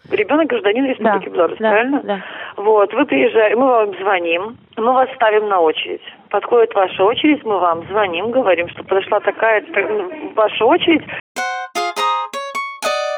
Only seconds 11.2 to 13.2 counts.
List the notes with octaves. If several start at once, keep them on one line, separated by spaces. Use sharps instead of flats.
C5 F#5
F4 G#4 F5
G#4 C5 A#5 D#6
C#5
C#6
D5 D#5 F#5 G#5